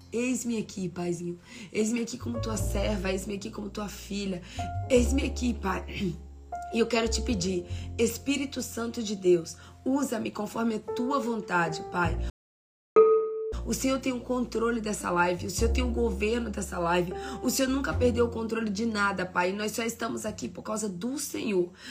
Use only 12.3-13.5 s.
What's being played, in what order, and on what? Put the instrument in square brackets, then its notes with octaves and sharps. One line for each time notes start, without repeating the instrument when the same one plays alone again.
[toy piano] A4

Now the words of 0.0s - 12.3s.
Eis-me aqui, Paizinho. Eis-me aqui como tua serva, eis-me aqui como tua filha. Eis-me aqui, Pai. E eu quero te pedir, Espírito Santo de Deus, Usa-me conforme a tua vontade, Pai.